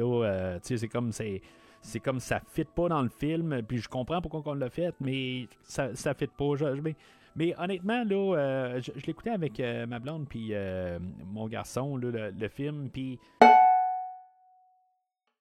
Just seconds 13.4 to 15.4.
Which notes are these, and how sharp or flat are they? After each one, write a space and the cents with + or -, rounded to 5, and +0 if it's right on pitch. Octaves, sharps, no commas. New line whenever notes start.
F#5 +0 A5 -25